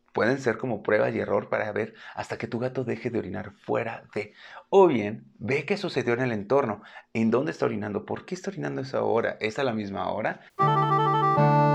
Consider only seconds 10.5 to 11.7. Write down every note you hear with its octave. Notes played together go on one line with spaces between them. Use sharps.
D3 A3 E4 G4
A4
G4
A4
G4
A4
G4
A4
G4
D3 A3 D4 E4